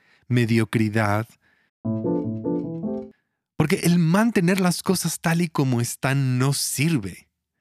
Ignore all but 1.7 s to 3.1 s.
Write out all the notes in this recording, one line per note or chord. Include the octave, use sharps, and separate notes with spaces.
A2
F3 B3 D4 A4
A2
F3 B3 D4 A4
E3
A3 C4 G4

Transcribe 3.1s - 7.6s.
porque el mantener las cosas tal y como están no sirve.